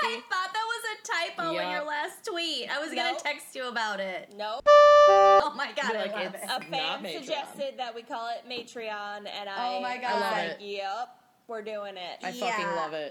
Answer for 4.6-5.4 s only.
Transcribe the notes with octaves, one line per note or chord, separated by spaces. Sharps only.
D5
G4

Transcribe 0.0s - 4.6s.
I thought that was a typo in your last tweet. I was gonna text you about it. Nope.